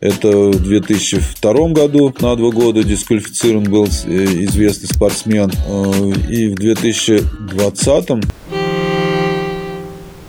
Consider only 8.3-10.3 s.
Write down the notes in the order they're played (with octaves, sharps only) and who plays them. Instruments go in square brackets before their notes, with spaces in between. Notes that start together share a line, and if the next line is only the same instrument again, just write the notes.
[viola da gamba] D#3 F3 G4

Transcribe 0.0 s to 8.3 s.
Это в 2002 году на два года дисквалифицирован был э, известный спортсмен. Э, и в 2020